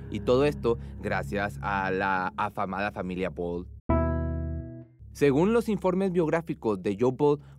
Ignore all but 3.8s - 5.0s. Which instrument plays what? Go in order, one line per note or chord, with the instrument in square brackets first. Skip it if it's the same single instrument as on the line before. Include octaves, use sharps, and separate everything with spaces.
[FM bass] D#2 [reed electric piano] B2 E4